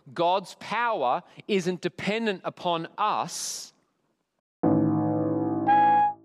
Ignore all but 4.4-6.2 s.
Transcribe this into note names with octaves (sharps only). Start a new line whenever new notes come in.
A1 D#3
G#5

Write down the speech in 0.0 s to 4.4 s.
God's power isn't dependent upon us,